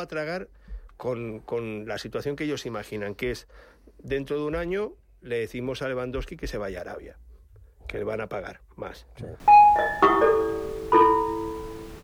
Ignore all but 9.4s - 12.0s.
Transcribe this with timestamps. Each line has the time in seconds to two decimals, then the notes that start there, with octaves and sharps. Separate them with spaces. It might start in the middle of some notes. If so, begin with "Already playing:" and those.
9.48 G#5
9.76 D#5 E5
10.02 E4 G4 E5 F#5 C#6 D#6
10.21 A4 D5
10.92 E4 A4 B5